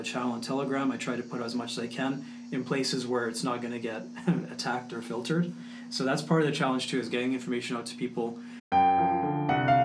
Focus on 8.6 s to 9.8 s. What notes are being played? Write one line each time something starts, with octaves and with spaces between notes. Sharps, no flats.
F#2 G5
F3
D3
C2 F#5
F5